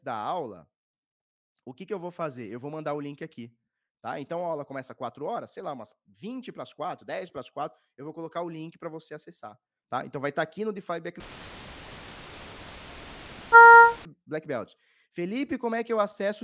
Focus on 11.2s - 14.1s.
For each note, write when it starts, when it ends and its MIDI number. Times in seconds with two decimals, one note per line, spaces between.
13.53 13.85 70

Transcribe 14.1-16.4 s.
Black Belts. Felipe, como é que eu acesso